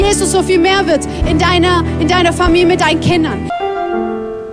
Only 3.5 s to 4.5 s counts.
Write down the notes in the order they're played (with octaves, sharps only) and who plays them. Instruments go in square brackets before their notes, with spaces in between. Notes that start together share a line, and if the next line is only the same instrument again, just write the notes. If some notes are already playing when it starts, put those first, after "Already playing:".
Already playing: [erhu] F5
[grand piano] G4
F4
A3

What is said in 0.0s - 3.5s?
Jesus so viel mehr wird in deiner, in deiner Familie mit deinen Kindern.